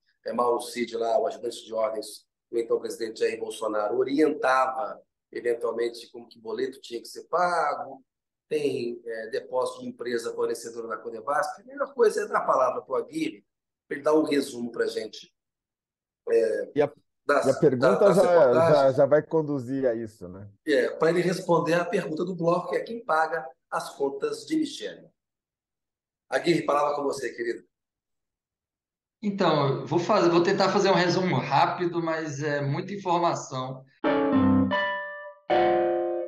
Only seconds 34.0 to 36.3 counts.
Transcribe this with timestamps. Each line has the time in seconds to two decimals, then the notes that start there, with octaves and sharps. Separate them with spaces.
34.04 C#4 D#4 A4 C#5 D5
34.32 G2 C4
34.71 D5 B5
35.50 F4 C5 D5 D#5 F#5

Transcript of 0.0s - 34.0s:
é, Mauro Cid lá, o ajudante de ordens do então presidente Jair Bolsonaro, orientava eventualmente como que boleto tinha que ser pago, tem é, depósito de empresa fornecedora da Codevasp. A melhor coisa é dar a palavra para o Aguirre, para ele dar um resumo para a gente. É, e, a, das, e a pergunta da, já, já, já, vai conduzir a isso, né? É, para ele responder a pergunta do bloco, que é quem paga as contas de Michele. Aguirre, palavra com você, querido. Então, vou fazer, vou tentar fazer um resumo rápido, mas é muita informação